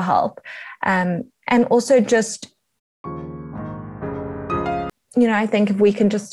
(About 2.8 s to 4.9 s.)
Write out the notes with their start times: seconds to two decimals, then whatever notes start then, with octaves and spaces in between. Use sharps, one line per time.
3.04 D#2 C#3 F3 C#6
3.53 A#1 G#2 D#3
4.02 F1 F2 C#3
4.50 C#2 C#3 F3 D#6
4.66 F5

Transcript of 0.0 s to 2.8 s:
help. Um, and also just,